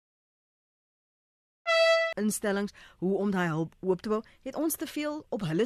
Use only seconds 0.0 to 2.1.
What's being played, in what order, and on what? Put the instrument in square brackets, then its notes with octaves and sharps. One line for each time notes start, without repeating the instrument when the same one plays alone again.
[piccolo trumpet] E5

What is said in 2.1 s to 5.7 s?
instellings, hoe om daai hulp oop te bou. Het ons te veel op hulle